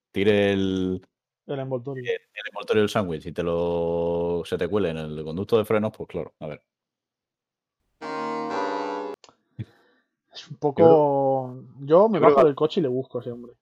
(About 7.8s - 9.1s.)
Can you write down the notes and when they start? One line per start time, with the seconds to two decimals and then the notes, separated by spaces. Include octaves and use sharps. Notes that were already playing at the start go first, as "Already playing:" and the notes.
8.02 D#3 A#3 C#4 F4
8.50 G2 G#4 C#5 B5